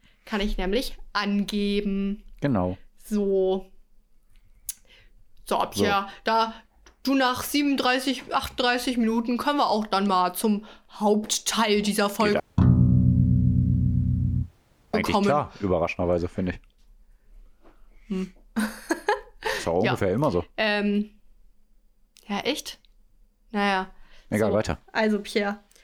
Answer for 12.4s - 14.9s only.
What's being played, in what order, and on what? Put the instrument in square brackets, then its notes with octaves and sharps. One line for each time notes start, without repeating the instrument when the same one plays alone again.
[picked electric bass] F1 B1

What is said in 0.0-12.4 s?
kann ich nämlich angeben. Genau. So. So, Pierre, da du nach 37, 38 Minuten können wir auch dann mal zum Hauptteil dieser Geht Folge